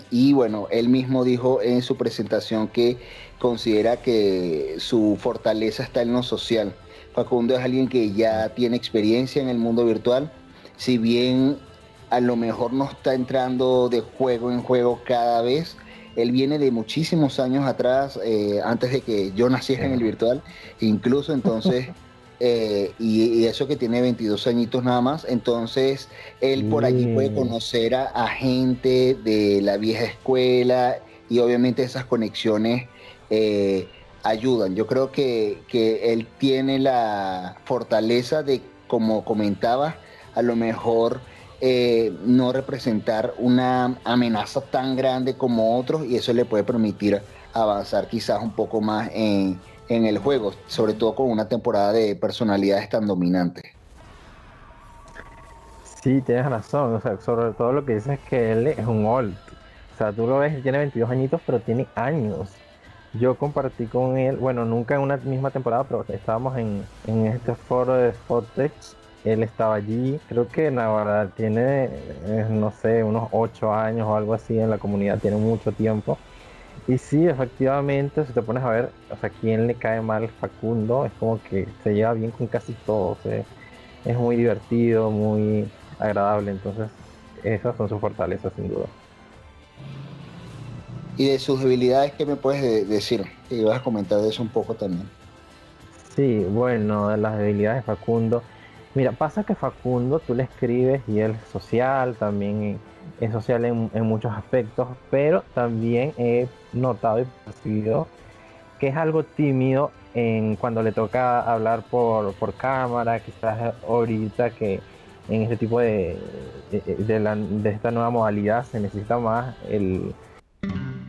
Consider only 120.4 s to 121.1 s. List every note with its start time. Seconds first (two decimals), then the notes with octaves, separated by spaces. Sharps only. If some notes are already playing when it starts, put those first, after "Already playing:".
120.63 G3
120.69 F#2
120.75 C3